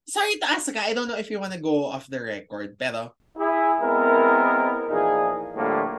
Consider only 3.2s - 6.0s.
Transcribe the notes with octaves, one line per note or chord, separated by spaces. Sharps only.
E4 G#4
G#3 B3 C4 E4 A#4
A#2 E3 F3 D#4 G#4
A2 D3 F3 G3 A3 A#3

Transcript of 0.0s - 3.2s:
Sorry to ask ka, I don't know if you wanna go off the record, pero